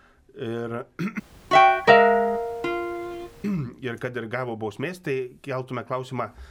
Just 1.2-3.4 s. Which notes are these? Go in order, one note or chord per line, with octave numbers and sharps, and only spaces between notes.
F#4 E5 G5
G#3 A#4 E5 F5
F4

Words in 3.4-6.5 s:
ir kad ir gavo bausmės, tai keltume klausimą,